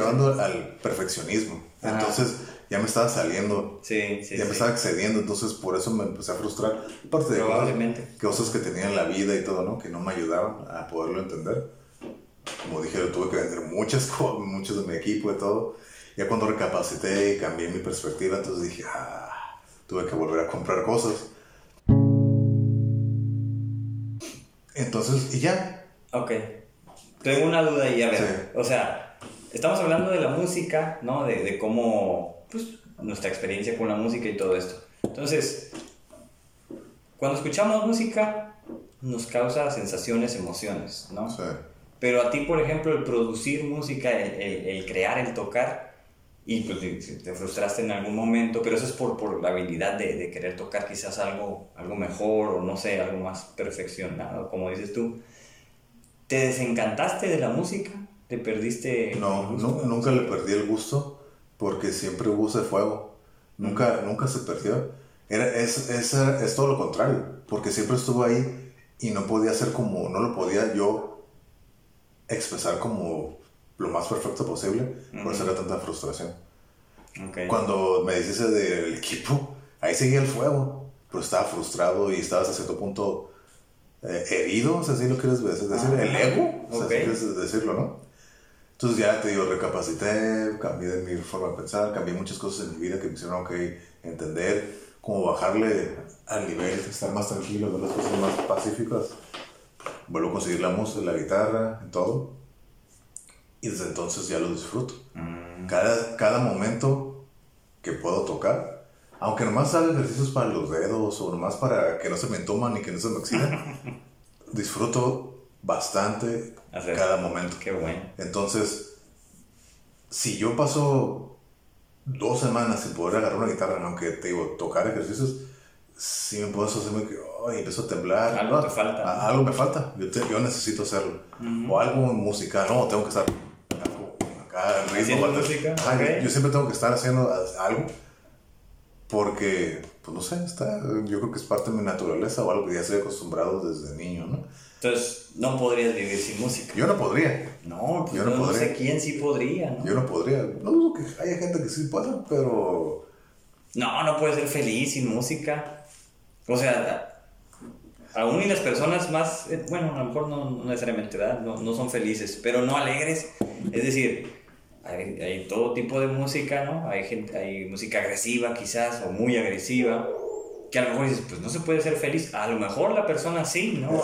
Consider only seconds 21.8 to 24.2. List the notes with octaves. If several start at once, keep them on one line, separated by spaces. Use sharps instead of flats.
A2 C#3 C#4